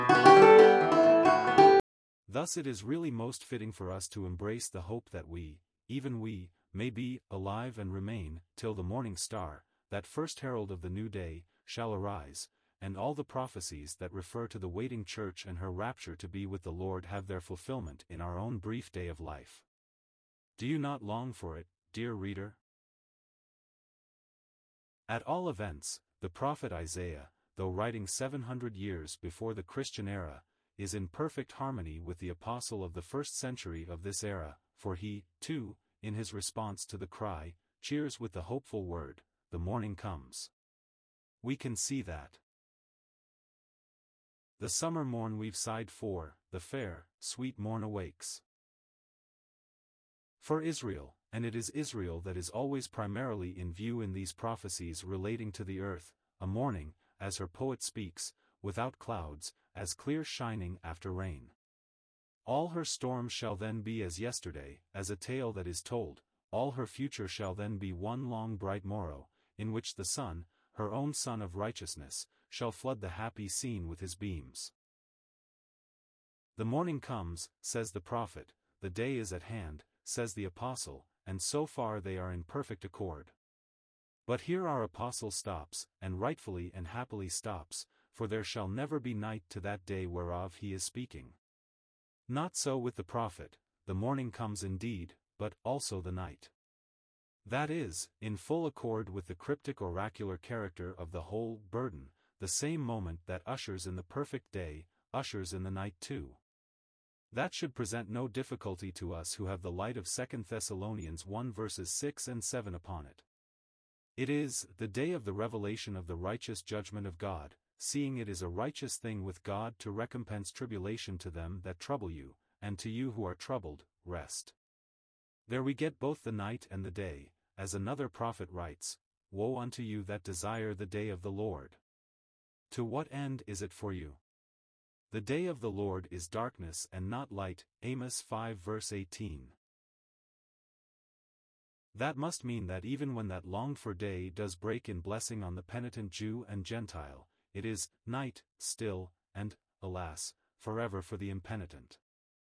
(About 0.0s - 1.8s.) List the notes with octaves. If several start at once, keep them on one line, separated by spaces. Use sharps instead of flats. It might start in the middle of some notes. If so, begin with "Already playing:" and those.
Already playing: B2
F#4
B3
G4
G3
A4
B3 G4
E3
E4
A2
A2 F#4
B3
G4